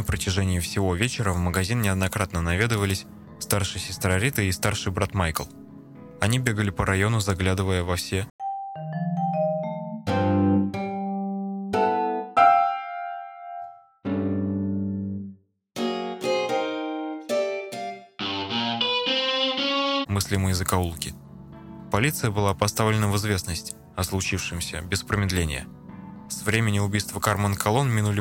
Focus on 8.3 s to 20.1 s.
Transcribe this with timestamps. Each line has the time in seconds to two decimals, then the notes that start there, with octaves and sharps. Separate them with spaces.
8.40 G5
8.76 D#3
8.93 F3
9.17 G5
9.34 D#5
9.63 A3
10.07 G2 F3 C4
10.74 G3
11.73 B3 E4 A4
12.37 F5 G5 E6
14.05 G2 G3 A3 C#4 D4
15.76 F#3 A#3 G#4
16.21 F#2 B2 G#4 C5
16.49 D#4 A#4 C5 G5
17.29 G4 A4 D5 E5
17.72 G3 F5
18.21 G2
18.50 A#2
18.82 B4
19.07 C4
19.58 C#4